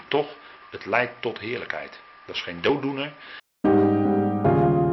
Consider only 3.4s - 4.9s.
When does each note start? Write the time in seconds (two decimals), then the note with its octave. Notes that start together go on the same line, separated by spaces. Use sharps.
3.64 G#2 G3 D#4 G4
4.05 G#2 G3
4.44 D#2 C#3 G3 F4 G#4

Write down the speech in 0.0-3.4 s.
toch, het leidt tot heerlijkheid. Dat is geen dooddoener,